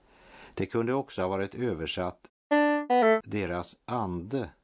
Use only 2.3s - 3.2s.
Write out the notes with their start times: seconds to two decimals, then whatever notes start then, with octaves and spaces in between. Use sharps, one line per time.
2.51 D4
2.90 B3
3.02 A3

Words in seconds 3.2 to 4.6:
deras ande